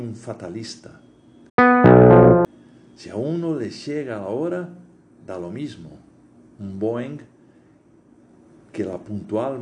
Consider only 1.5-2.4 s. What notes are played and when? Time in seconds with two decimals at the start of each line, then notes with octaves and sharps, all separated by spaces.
1.58 B3
1.84 B1
2.10 F3